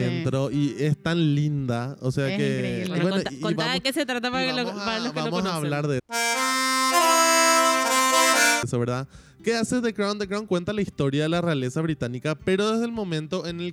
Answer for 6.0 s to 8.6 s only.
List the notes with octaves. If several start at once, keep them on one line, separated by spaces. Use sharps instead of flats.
A#3
C4
F4
C4 E4
A#3
C4
C4 E4
A#3 D4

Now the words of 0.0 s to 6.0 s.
dentro y es tan linda. O sea Es que. Bueno, contá- de vamos- qué se trata para, que lo- vamos a, para los que no vamos a hablar de